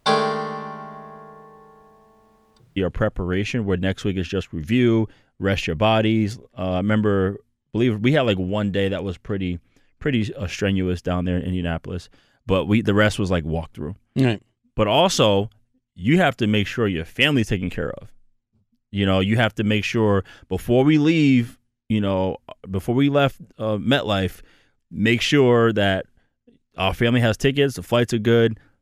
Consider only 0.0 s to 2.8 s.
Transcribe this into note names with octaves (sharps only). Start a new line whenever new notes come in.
D#3 G#3 A3 D4 G4 G#4